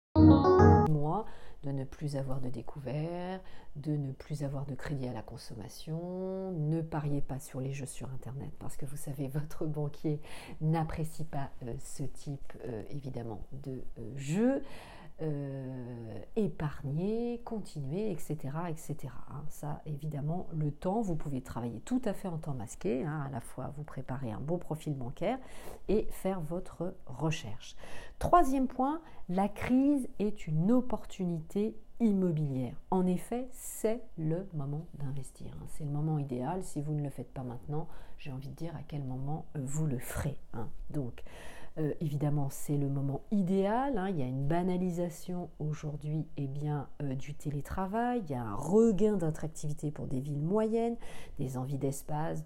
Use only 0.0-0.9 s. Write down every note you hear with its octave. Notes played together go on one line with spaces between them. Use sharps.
F#2 D#3 A#3 D#4
C#4
F#4
F#2 D#3 A#3 G#4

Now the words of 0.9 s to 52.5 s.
mois de ne plus avoir de découvert, de ne plus avoir de crédit à la consommation, ne pariez pas sur les jeux sur Internet parce que vous savez, votre banquier n'apprécie pas euh, ce type euh, évidemment de euh, jeu. épargner, continuer, etc. etc. Hein. Ça, évidemment, le temps, vous pouvez travailler tout à fait en temps masqué, hein. à la fois vous préparer un beau profil bancaire et faire votre recherche. Troisième point, la crise est une opportunité immobilière. En effet, c'est le moment d'investir. Hein. C'est le moment idéal. Si vous ne le faites pas maintenant, j'ai envie de dire à quel moment euh, vous le ferez. Hein. Donc, euh, évidemment, c'est le moment idéal. Hein. Il y a une banalisation aujourd'hui eh bien, euh, du télétravail. Il y a un regain d'attractivité pour des villes moyennes, des envies d'espace,